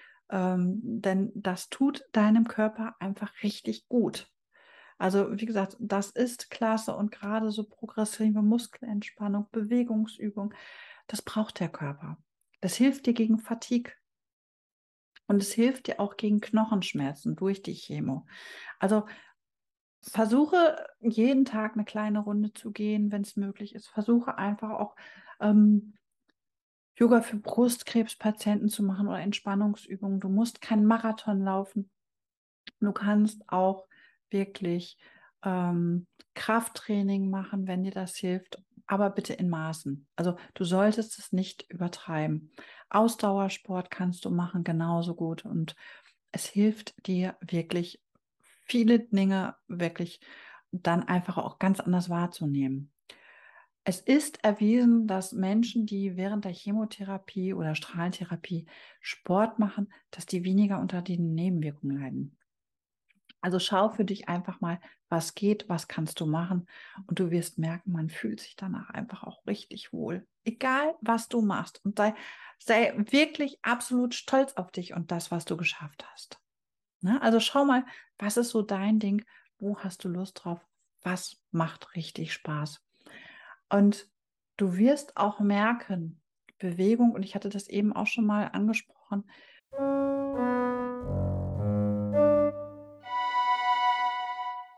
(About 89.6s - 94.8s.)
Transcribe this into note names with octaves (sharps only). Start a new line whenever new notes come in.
C#4
B3
F#1
G#2
D4
F#5 B5